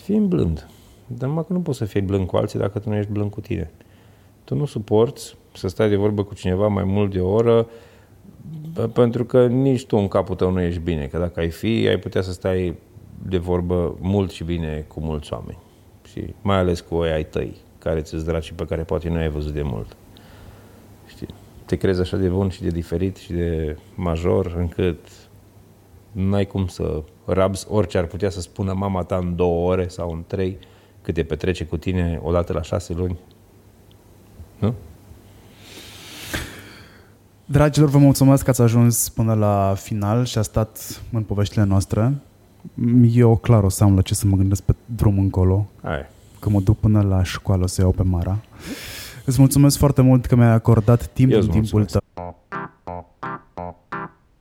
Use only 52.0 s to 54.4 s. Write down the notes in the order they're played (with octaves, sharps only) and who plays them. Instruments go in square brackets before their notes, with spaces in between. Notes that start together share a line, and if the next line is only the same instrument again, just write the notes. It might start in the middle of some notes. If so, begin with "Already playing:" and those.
[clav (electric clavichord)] F2
C3 E3 G3
F2
C3 E3 G3
F2
C3 E3 G3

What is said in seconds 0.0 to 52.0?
Fii blând. Dar numai că nu poți să fii blând cu alții dacă tu nu ești blând cu tine. Tu nu suporți să stai de vorbă cu cineva mai mult de o oră bă, pentru că nici tu în capul tău nu ești bine. Că dacă ai fi, ai putea să stai de vorbă mult și bine cu mulți oameni. Și mai ales cu ei ai tăi, care ți-ți dragi și pe care poate nu ai văzut de mult. Știi? Te crezi așa de bun și de diferit și de major încât n-ai cum să rabzi orice ar putea să spună mama ta în două ore sau în trei cât te petrece cu tine odată la șase luni. Nu? Dragilor, vă mulțumesc că ați ajuns până la final și a stat în poveștile noastre. Eu clar o să am la ce să mă gândesc pe drum încolo, Hai. că mă duc până la școală o să iau pe Mara. Îți mulțumesc foarte mult că mi-ai acordat timp Eu din îți timpul mulțumesc.